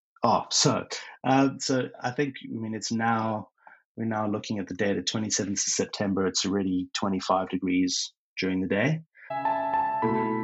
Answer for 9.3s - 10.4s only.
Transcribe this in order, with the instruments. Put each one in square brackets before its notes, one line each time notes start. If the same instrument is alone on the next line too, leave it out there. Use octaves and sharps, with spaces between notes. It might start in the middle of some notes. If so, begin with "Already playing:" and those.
Already playing: [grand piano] C#3 [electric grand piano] E5 G#5
[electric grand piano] A5
A5
[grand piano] B2 A3 E4 A4 [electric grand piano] B5